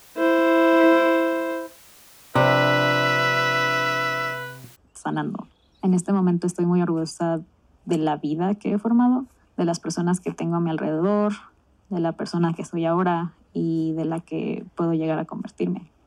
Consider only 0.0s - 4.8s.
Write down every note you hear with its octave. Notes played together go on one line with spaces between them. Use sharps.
E4 C5
C3 F3 D4 B4 E5 A#5